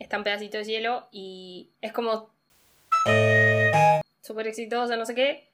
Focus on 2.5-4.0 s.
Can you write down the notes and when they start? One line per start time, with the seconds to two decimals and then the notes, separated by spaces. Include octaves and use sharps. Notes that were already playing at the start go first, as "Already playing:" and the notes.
2.91 E6
3.06 A2 D#5
3.73 D#3 G#5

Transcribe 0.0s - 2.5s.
está en pedacito de cielo y es como